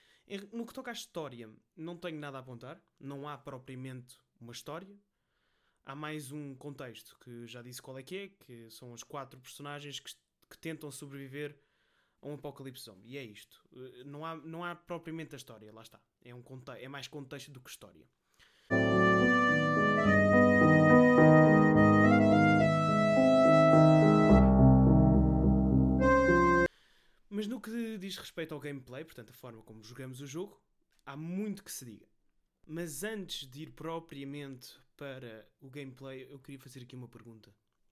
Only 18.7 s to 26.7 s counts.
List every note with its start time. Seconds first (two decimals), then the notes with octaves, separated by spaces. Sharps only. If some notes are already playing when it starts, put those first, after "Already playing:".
Already playing: A2 F#3 A3 C4 D5
18.92 F#3
19.20 B3
19.48 D#3
19.77 G#3
19.97 E5
20.05 G2 D#5
20.33 B3
20.61 D#3
20.90 B3
21.18 D#3
21.47 G#3
21.75 G#2 D#5
22.03 B3 E5
22.11 F5
22.19 E5
22.31 D#3 F5
22.60 D#3 E5
22.88 G#3
23.17 C4
23.45 D#3
23.73 D#3
24.02 G#3
24.29 C2
24.59 C3
24.87 D#3
25.15 C2
25.43 C2
25.71 C3
26.00 C#4 C5
26.28 F3